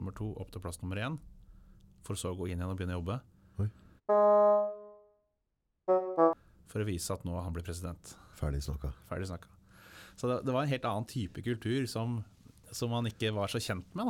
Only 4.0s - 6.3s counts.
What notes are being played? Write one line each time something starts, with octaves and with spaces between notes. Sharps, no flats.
G#3
F#3
E3